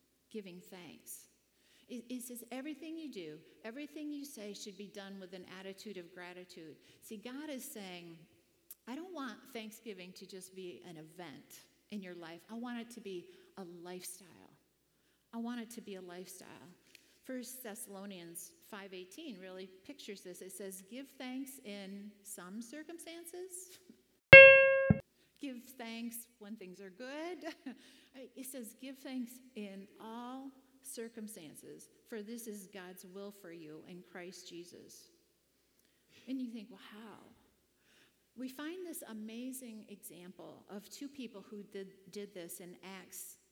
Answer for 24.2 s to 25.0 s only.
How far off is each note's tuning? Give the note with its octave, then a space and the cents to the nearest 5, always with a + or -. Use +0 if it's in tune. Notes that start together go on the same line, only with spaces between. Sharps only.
C#5 -45